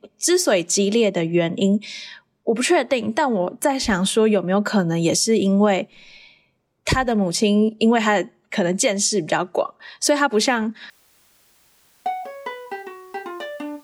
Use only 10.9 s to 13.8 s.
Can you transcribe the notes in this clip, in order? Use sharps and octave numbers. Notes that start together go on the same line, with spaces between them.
F#5
C#5
B4
G4
F#4
G4
F4
D5
D4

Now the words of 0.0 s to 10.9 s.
之所以激烈的原因，我不确定，但我在想说，有没有可能也是因为他的母亲，因为他的可能见识比较广，所以他不像